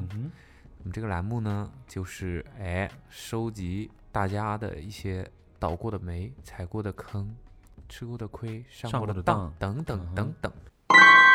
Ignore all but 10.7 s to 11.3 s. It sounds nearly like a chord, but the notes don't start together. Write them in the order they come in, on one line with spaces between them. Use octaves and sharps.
C6 B6 G6 C#6